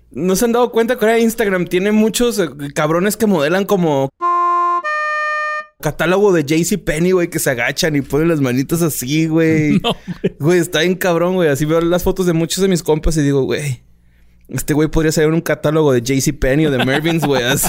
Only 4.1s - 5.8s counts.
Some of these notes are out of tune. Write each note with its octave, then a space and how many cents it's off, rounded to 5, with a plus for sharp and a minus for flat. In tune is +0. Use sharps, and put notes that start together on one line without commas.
F4 +0
D#5 -45